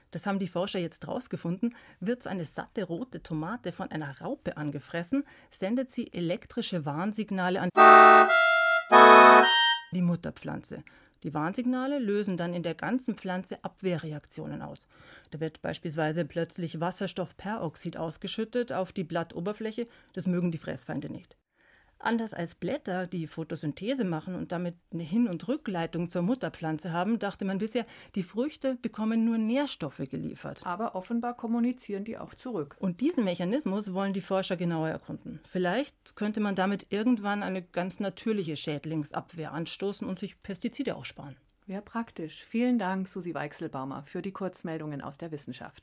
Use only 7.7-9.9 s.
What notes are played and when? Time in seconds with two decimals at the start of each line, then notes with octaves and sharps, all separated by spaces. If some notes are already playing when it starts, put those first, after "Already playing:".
7.77 A3 D#4 F#4 G4 E6
8.28 E5 F5
8.92 A3 B3 F#4 A4 D#5 G#5
9.43 A#5 G6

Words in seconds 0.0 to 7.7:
Das haben die Forscher jetzt rausgefunden. Wird so eine satte rote Tomate von einer Raupe angefressen, sendet sie elektrische Warnsignale an